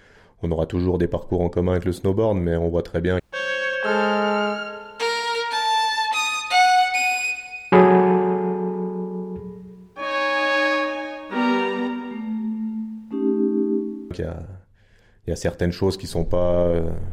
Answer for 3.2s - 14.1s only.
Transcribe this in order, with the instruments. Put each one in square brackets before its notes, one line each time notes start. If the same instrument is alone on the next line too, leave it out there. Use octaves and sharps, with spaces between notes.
[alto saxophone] C5 [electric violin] C#5
[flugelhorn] G#3 [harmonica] A4 [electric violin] F6
[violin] A#4
A5
D#6
F#5
D#7
[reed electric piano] F#3 G#4 A4 B5
[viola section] D#4 G#5 [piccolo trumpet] C#5
[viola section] G3 B3 A#5 [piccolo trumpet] A#4
[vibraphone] A3
A3 C#4 D#4 G4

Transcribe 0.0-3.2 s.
on aura toujours des parcours en commun avec le snowboard, mais on voit très bien